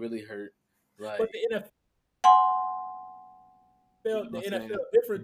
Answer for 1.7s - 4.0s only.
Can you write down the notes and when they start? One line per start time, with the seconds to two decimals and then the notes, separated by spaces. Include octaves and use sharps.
2.24 F#5 G#5 C6